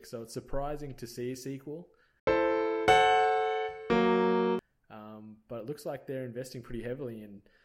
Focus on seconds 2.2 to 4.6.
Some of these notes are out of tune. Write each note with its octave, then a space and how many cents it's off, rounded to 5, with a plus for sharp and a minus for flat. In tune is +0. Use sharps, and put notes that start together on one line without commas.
E4 +20 A4 +0 C5 +0
A4 -5 C5 +35 F#5 +0
F#3 +0 A#3 +0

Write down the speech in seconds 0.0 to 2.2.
So it's surprising to see a sequel.